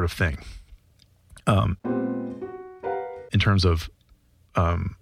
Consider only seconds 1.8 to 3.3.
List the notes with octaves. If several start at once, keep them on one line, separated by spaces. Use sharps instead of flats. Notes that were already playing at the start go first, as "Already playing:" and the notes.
A#2 G#3 B3 C4 G4
F#4
G4 A#4 B4 F5 F#5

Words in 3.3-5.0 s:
in terms of um,